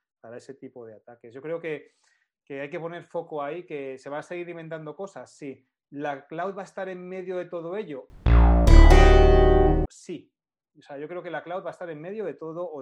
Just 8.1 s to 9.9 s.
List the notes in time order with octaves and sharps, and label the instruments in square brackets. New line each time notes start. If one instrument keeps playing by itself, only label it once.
[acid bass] A#1
[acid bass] D1 [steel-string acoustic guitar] E4
[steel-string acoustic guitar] D#3 F#4 G4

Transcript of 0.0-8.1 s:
para ese tipo de ataques. Yo creo que, que hay que poner foco ahí, que se va a seguir inventando cosas, sí. ¿La cloud va a estar en medio de todo ello?